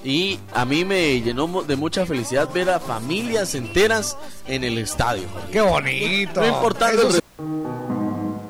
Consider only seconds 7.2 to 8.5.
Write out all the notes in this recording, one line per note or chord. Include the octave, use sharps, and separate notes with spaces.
D#3
B2
B2
G#2
G#2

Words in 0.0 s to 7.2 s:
Y a mí me llenó de mucha felicidad ver a familias enteras en el estadio. Jorge. Qué bonito. No importando Eso el sí.